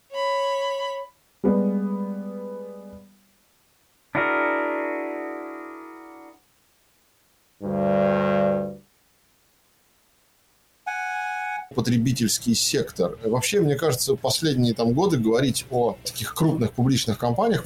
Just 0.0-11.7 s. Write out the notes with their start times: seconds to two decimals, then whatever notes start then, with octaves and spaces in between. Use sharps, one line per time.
0.12 C#5 B5
1.44 G3 G#3 B3
4.15 D4 E4 F#4 G#4 A#4
7.63 D2 G2
10.87 F#5 G#5